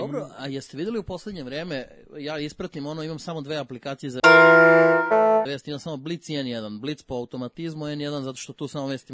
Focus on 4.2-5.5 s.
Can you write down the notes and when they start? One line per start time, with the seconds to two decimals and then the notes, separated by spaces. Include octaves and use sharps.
4.24 E3 F4 A#4
5.11 A3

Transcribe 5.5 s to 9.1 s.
vesti, imam samo Blitz i N1, Blitz po automatizmu, N1 zato što tu samo vesti